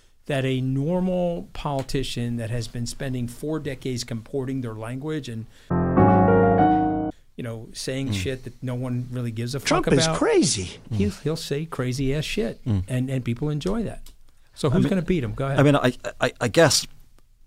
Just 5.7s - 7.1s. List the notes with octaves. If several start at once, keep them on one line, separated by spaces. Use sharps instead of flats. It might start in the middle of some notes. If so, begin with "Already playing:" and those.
Already playing: F1 F2 C3 F3 C4
G#1 G#2 F#3 C#4 F#4
F#4
A#4
F5
D#3 F#5